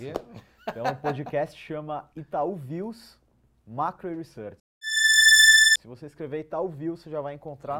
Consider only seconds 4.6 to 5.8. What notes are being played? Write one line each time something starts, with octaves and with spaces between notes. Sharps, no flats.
A6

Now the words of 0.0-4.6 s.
É então o podcast chama Itaú Views Macro Research.